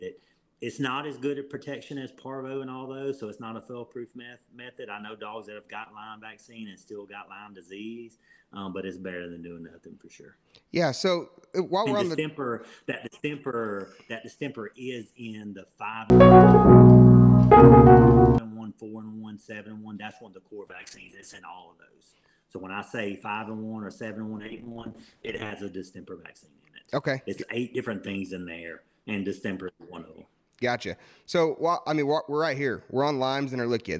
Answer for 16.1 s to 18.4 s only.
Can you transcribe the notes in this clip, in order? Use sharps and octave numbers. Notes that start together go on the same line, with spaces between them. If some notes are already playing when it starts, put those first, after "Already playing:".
Already playing: B1 B2 F#3 B3
C#5
F#4
G#4
G#4
B1 B2 G#3
G#4
C#2 B2 A#3 A#4
G#4
F#4
F4
F#4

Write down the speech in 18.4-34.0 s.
and one, four and one, seven and one. That's one of the core vaccines. It's in all of those. So when I say five and one or seven and one, eight and one, it has a distemper vaccine in it. Okay. It's eight different things in there, and distemper is one of them. Gotcha. So, well, I mean, we're, right here. We're on Lymes and Ehrlichia.